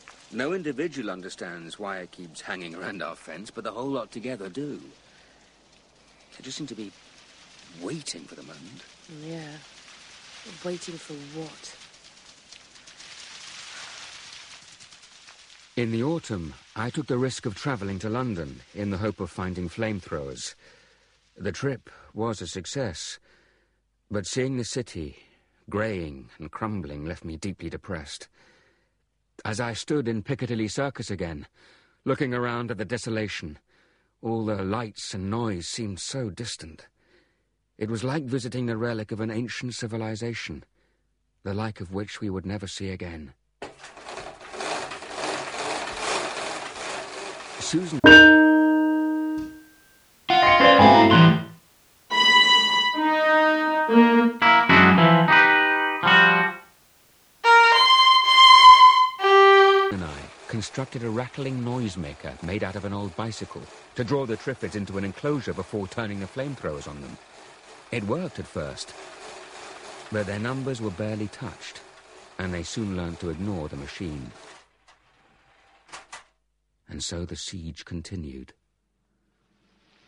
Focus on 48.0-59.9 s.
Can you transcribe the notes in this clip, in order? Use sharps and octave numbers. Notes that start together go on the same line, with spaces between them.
D#4 A#4 G6 F7
F4 F#5
D#5 G5 C6 C#7
C#4 B4 C5 D5 C6
G#2 B2 A3 C4 F5 G5 G#5 B5
E4 A#5
A2 E3 G3 C6 F#6
B5
D#4
A#3
A#3 E4
F#2 G#3 D4 E4 F#4
E3 F3 E4
D#4 G4 B4
F3 G3 F#4
A#4
C6
C6
G4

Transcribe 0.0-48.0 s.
No individual understands why it keeps hanging around our fence, but the whole lot together do. They just seem to be waiting for the moment. Yeah. Waiting for what? In the autumn, I took the risk of travelling to London in the hope of finding flamethrowers. The trip was a success, but seeing the city, greying and crumbling, left me deeply depressed. As I stood in Piccadilly Circus again, looking around at the desolation, all the lights and noise seemed so distant. It was like visiting the relic of an ancient civilization, the like of which we would never see again. Susan